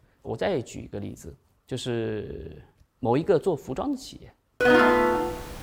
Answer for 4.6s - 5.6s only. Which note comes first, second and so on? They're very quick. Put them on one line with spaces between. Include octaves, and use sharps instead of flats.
B4 B3 D#4 F4 A3